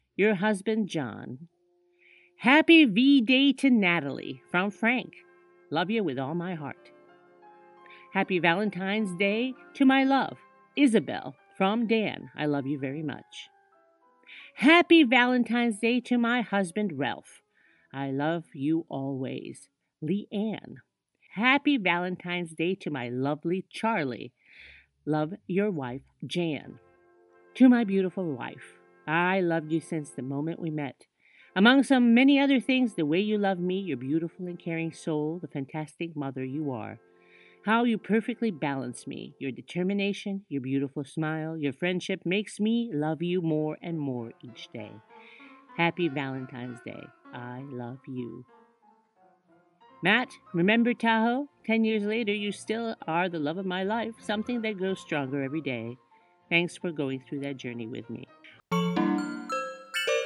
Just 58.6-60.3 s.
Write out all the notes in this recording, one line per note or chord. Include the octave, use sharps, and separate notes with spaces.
F3 A4 C#6 C#7 F#7
G3 A#3 D4 E4
F6
C5 E6
F6 G6 A6 C#7 E7 F#7
A#4 C5 D5 D6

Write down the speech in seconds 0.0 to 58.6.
Your husband, John. Happy V Day to Natalie from Frank. Love you with all my heart. Happy Valentine's Day to my love, Isabel from Dan. I love you very much. Happy Valentine's Day to my husband, Ralph. I love you always. Leanne. Happy Valentine's Day to my lovely Charlie. Love your wife, Jan. To my beautiful wife, I loved you since the moment we met. Among some many other things, the way you love me, your beautiful and caring soul, the fantastic mother you are. How you perfectly balance me. Your determination, your beautiful smile, your friendship makes me love you more and more each day. Happy Valentine's Day. I love you. Matt, remember Tahoe? Ten years later, you still are the love of my life, something that grows stronger every day. Thanks for going through that journey with me.